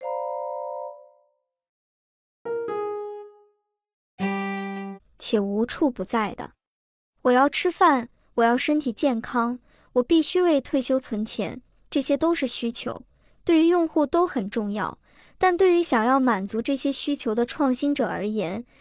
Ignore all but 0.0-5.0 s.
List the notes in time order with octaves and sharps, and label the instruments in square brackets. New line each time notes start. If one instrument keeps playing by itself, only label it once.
[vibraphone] C5 D5 F5 A#5 B5
[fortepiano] A#4
G#4
[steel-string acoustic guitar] G3 [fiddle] G4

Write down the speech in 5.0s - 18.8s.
且无处不在的。我要吃饭，我要身体健康，我必须为退休存钱，这些都是需求。对于用户都很重要，但对于想要满足这些需求的创新者而言，